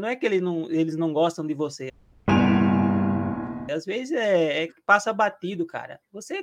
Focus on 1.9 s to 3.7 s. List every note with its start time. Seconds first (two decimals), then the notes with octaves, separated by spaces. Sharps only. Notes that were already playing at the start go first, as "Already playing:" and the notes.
2.28 F#1 E2 G2 B2 G3 G#5 D7 F7